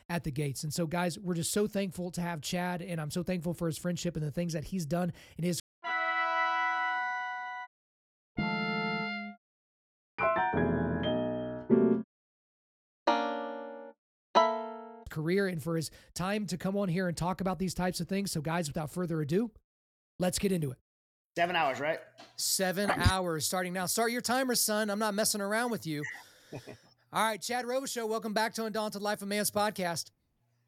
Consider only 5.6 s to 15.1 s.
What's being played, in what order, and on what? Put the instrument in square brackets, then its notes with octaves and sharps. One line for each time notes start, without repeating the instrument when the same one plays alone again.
[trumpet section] E4 E5 [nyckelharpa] F#5 B5
[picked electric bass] D#3 F3 A3 [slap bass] G#3 [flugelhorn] A4 [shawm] F5
[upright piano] E5 C6 E6 F#6 D7
F#5 A#5 G6 A6
F1 B2 E3 G#4 G#6
B1 D#5 G7
C3 F#3 G3 A3 A#3
[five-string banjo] A#3 C#4 D4
A#3 A4 E5 B5